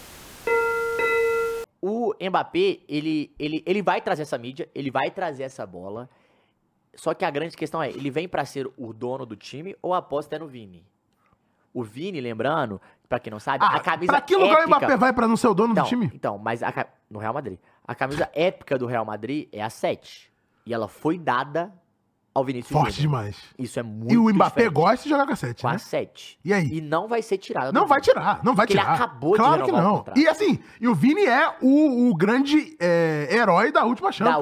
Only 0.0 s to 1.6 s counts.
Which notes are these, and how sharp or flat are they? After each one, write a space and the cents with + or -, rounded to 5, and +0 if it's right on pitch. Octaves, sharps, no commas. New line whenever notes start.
A#4 -15
A#4 -25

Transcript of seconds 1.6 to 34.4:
o Mbappé, ele, ele, ele vai trazer essa mídia, ele vai trazer essa bola. Só que a grande questão é, ele vem pra ser o dono do time ou a aposta é no Vini? O Vini, lembrando, pra quem não sabe, Ah, a camisa pra que lugar o épica- Mbappé vai pra não ser o dono então, do time? Então, mas a no Real Madrid. A camisa épica do Real Madrid é a 7. E ela foi dada ao Vinícius Forte Júnior. demais. Isso é muito E o Mbappé diferente. gosta de jogar com a 7, com né? a 7. E aí? E não vai ser tirada. Não do vai Vini. tirar, não vai Porque ele tirar. acabou de claro que renovar o não. contrato. E assim, e o Vini é o, o grande é, herói da última Champions.